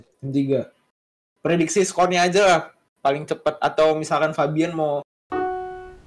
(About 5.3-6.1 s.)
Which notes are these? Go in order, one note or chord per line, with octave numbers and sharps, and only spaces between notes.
F#4